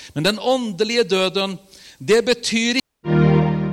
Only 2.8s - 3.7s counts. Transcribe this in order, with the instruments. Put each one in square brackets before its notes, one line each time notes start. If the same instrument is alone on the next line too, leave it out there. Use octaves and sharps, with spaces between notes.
[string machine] D#2 D#3 G3 F4 A#4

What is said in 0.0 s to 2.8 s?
Men den åndelige døden det betyr